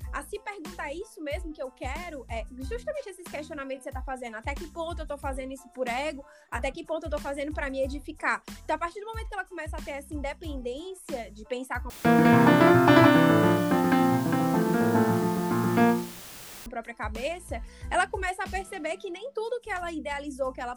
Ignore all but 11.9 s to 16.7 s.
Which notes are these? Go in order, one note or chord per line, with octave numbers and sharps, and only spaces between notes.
E3 A#3
E3
A#3
C3
F3 D4
F3 E4
F4
C3
C3 D4
E4
C3 D4
E3
A2
F3
F3
F3 C4
F3
C4
A#2
C3
E3
C4
E3
F3 A3
F3
A#3
A2
A#2 A3
F3
F3
F3
A#2
F3
A#3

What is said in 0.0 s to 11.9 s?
a se perguntar isso mesmo que eu quero, é justamente esses questionamentos que você está fazendo. Até que ponto eu estou fazendo isso por ego? Até que ponto eu estou fazendo para me edificar? Então, a partir do momento que ela começa a ter essa independência de pensar com